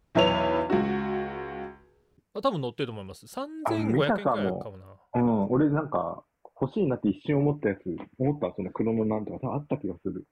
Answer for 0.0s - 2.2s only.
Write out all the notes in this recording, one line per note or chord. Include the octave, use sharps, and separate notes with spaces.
B1 E2 E4 B4 C#5 F7
C#2 F#4